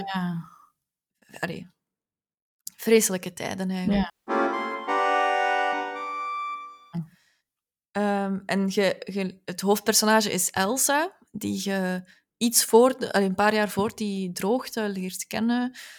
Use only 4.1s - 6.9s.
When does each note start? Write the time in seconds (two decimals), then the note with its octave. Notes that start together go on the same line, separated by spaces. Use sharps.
4.29 A3 A#3 C#4 E4 F4 G4
4.53 C6
4.88 D4 G4 B4 F#5 A#5
5.95 D6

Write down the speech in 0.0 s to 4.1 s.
Ja. Allee, vreselijke tijden eigenlijk.